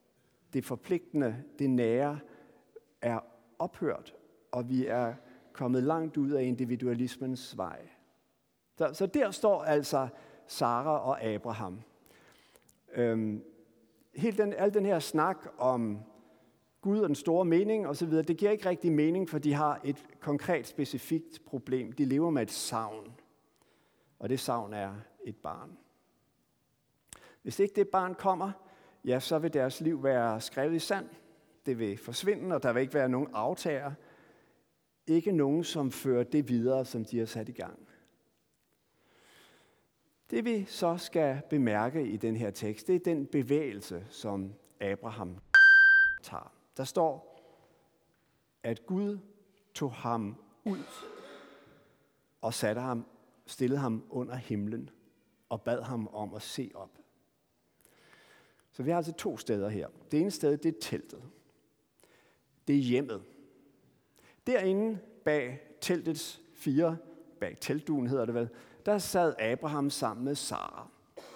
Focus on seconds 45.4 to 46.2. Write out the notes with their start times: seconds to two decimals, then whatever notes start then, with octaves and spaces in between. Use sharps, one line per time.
45.54 G6